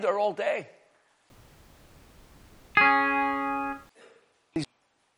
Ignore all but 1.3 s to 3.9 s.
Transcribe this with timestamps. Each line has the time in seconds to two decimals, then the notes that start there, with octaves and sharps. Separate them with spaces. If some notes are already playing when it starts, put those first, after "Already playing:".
2.77 C#4 G#4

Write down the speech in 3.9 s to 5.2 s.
He's,